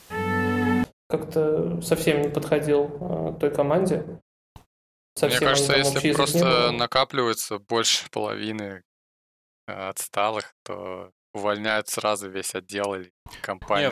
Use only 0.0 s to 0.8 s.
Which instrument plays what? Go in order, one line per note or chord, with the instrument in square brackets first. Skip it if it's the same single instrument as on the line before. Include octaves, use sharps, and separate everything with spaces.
[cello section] G2 F#3 B3 A4